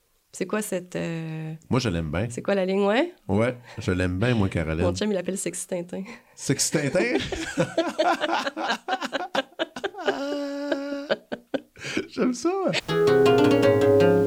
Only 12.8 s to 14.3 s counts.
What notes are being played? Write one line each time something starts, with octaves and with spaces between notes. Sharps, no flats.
E3 G#4
C3 F#4
A#2 F4
D4
A#2
C#4
G#2 C#4
G#2
F3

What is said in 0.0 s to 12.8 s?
C'est quoi cette... euh, Moi, je l'aime bien. c'est quoi la ligne? Ouais? Ouais, je l'aime bien, moi, Caroline. Mon chum, il appelle Sexy Tintin. Sexy Tintin? J'aime ça.